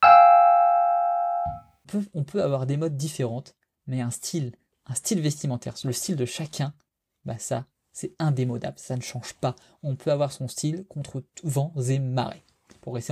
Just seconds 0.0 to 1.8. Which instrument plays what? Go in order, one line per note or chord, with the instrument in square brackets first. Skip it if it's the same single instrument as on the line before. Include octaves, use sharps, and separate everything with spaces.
[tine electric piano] F5 G5 G#5 E6